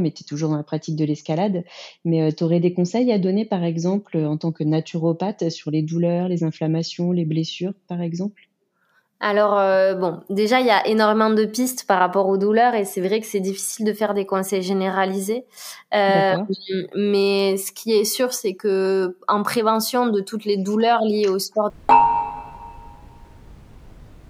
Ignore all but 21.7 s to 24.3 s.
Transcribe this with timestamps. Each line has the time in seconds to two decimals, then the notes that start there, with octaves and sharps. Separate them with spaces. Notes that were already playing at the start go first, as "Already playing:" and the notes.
21.89 G#5 A#5 B5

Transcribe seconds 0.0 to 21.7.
mais tu es toujours dans la pratique de l'escalade. Mais euh, tu aurais des conseils à donner, par exemple, en tant que naturopathe, sur les douleurs, les inflammations, les blessures, par exemple? Alors euh, bon, déjà il y a énormément de pistes par rapport aux douleurs et c'est vrai que c'est difficile de faire des conseils généralisés. Euh, mais ce qui est sûr, c'est que en prévention de toutes les douleurs liées au sport